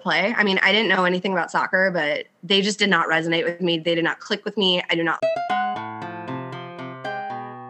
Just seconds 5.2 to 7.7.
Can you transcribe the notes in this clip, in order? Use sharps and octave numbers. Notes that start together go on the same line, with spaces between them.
E5
F5
G#3 F#5
A2
F3
C3
F3
C3
G#3 G5
B2